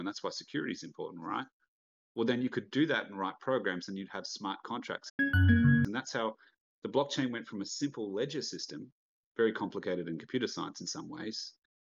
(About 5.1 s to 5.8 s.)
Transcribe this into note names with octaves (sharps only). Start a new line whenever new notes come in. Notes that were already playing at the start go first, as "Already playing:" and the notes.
C#4 G#6
F#2 F#6
A#3 G#6
C#3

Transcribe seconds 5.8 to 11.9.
And that's how the blockchain went from a simple ledger system, very complicated in computer science in some ways,